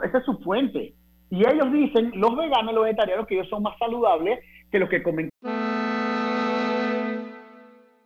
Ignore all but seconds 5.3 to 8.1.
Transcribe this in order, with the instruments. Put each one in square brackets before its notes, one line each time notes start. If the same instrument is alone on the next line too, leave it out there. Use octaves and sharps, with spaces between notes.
[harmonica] A3 B3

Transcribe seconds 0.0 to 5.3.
esa es su fuente. Y ellos dicen, los veganos, los vegetarianos, que ellos son más saludables que los que comen